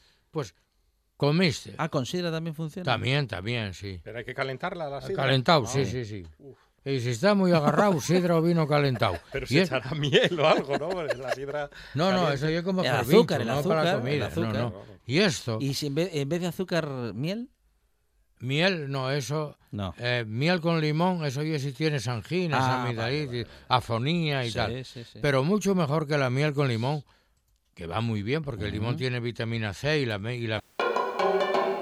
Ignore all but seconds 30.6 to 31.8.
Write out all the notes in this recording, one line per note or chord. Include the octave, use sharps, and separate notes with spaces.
A#4 B4
B5
F#3 G#3 G4
D5
E3 G3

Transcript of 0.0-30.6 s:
Pues comiste. Ah, con sidra también funciona. También, también, sí. Pero hay que calentarla la sidra. Calentado, Ah, sí, sí, sí. Y si está muy agarrado, sidra o vino calentado. Pero se es- echará miel o algo, ¿no? Porque la sidra. No, no, caliente. eso ya como El azúcar, el no azúcar, para la el comida. azúcar. No, no. Y esto, ¿Y si en vez, en vez de azúcar, miel? Miel, no, eso No. Eh, miel con limón, eso ya si tienes anginas, Ah, amigdalitis, afonía y Sí, tal. sí, sí. Pero mucho mejor que la miel con limón, que va muy bien porque el limón tiene vitamina C y la, me- y la